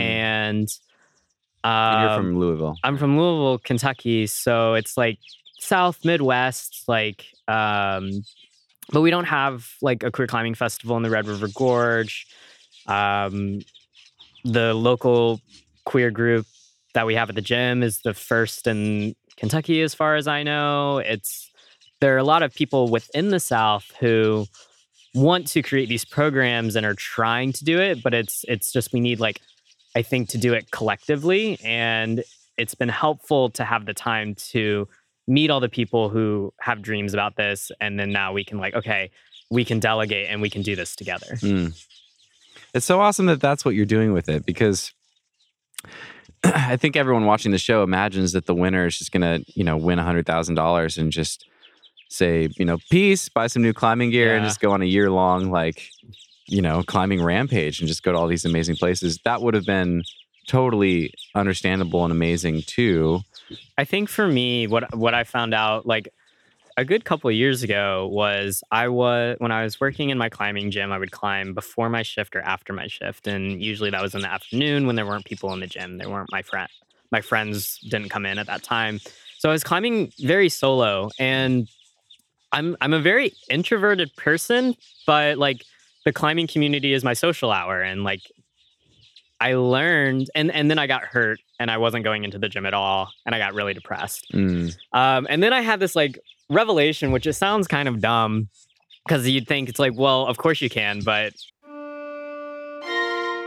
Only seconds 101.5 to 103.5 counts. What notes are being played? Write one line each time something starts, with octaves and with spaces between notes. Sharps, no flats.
D4
F4 A#4 C6 A#6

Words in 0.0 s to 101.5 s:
And And you're um, from Louisville. I'm from Louisville, Kentucky, so it's like South Midwest, like um but we don't have like a queer climbing festival in the Red River Gorge. Um the local queer group that we have at the gym is the first in Kentucky as far as I know. It's there are a lot of people within the South who want to create these programs and are trying to do it, but it's it's just we need like I think to do it collectively. And it's been helpful to have the time to meet all the people who have dreams about this. And then now we can like okay we can delegate and we can do this together. Mm. It's so awesome that that's what you're doing with it because I think everyone watching the show imagines that the winner is just going to, you know, win $100,000 and just say, you know, peace, buy some new climbing gear and just go on a year long, like, you know, climbing rampage and just go to all these amazing places. That would have been totally understandable and amazing too. I think for me, what what I found out like a good couple of years ago was I was when I was working in my climbing gym, I would climb before my shift or after my shift, and usually that was in the afternoon when there weren't people in the gym. There weren't my friend, my friends didn't come in at that time, so I was climbing very solo, and I'm I'm a very introverted person, but like the climbing community is my social hour, and like I learned, and and then I got hurt, and I wasn't going into the gym at all, and I got really depressed. Mm. Um, and then I had this like revelation, which it sounds kind of dumb, because you'd think it's like, well, of course you can, but